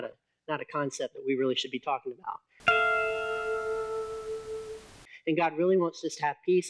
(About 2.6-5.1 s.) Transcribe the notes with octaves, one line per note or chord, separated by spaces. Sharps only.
A4 E5 F5